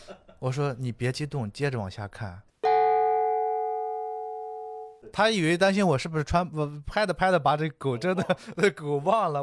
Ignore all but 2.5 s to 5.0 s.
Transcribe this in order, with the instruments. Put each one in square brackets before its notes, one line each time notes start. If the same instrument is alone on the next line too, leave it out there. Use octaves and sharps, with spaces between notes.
[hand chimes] A4 F#5 G#5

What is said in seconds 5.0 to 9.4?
他以为担心我是不是穿我拍的拍的把这狗真的那 狗忘了。